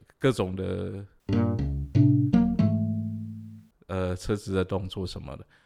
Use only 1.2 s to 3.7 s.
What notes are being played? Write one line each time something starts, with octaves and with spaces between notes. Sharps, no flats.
G2 A#2
C#2
A2 C3 D4
D#1 F#3 A#3
G#2 E3 G#3 A3